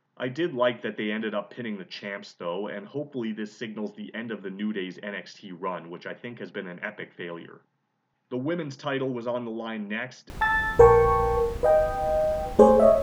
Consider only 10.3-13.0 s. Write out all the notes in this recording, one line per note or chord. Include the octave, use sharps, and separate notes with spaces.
A5 E6 A6
A#1 A#4 B4 G5 A5 C#6
B4 D#5 G5
A3 G#4 C5 C#5
C#5 D#5 E5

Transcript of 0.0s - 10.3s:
I did like that they ended up pinning the champs though, and hopefully this signals the end of the New Day's NXT run, which I think has been an epic failure. The women's title was on the line next.